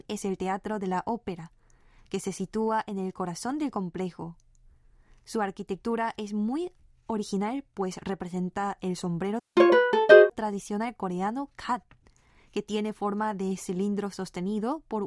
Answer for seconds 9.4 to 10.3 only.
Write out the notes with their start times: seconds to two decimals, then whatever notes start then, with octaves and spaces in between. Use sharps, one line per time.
9.57 F4 C#5
9.72 B4
9.93 A4
10.09 F#4 G#4 C5 D#5